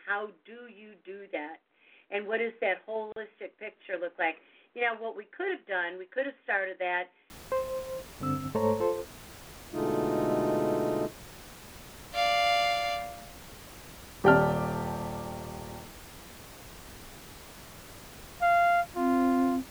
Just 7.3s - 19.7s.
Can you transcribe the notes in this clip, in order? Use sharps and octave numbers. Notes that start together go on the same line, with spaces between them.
C5
G2 D3 C4 E6
G#2 A3 A4 C5 C#5 A#5
F4 A4 C5
B2 D3 G#3 A3 D#4 F4
D5 F5
D#1 G4 D5 G5 A5 F6
F5
C4 F4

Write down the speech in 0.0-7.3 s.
How do you do that? And what does that holistic picture look like? You know, what we could have done, we could have started that